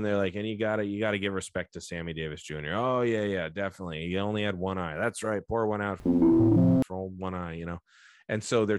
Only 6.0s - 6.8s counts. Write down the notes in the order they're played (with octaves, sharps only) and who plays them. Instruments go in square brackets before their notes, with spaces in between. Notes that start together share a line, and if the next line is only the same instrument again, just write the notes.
[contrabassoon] F2 [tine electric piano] B3
[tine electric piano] E4
[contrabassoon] B2
[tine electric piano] A2
[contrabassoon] D3
[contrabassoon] C3 [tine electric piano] F3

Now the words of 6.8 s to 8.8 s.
for old one eye you know and so they're